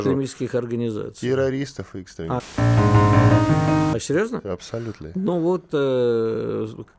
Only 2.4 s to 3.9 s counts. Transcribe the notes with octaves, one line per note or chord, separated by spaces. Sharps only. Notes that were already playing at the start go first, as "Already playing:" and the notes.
A#1
G#2
G#2
A#1
D#4
D#3
D#4